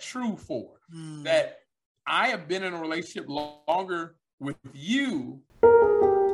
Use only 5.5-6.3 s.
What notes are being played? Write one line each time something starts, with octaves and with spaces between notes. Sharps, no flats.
A#4
G#4
G4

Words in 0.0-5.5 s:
true for? Mm. That I have been in a relationship longer with you